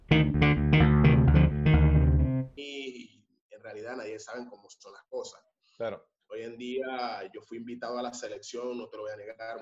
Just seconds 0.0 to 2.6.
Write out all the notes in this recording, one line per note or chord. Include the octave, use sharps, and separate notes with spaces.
D2 D#3
D2
D3
D2
D#3
D2
C3 D#3
D2
D3 F3
D2
D#3
D2
C3
C3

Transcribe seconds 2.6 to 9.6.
y en realidad nadie sabe cómo son las cosas. Claro. Hoy en día yo fui invitado a la selección, no te lo voy a negar,